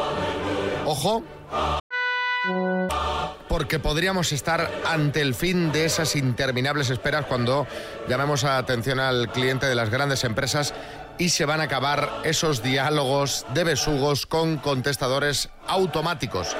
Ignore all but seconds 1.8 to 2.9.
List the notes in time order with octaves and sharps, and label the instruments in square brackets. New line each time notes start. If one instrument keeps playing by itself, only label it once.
[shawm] B4
[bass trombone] F#3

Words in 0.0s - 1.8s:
Ojo,